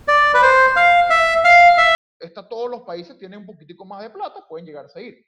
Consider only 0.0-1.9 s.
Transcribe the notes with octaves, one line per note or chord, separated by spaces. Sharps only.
D5
B4
C5
F5
E5
F5
E5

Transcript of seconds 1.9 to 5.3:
está, todos los países tienen un poquitico más de plata, pueden llegarse a ir.